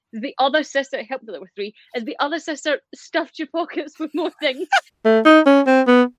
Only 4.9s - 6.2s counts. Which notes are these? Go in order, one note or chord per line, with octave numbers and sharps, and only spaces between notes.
A3
D#4
C#4
C4
B3